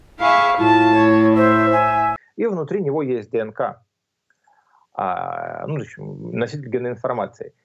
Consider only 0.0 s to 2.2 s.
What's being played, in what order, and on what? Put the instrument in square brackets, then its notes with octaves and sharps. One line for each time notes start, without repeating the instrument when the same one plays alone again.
[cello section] E4 G#4 E5 [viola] F5 C#6
[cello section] A2 [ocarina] E4 [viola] F4 A5
[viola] C#5
[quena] C5 [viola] E5
[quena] G#5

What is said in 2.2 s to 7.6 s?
и внутри него есть ДНК, а, ну, носитель генной информации.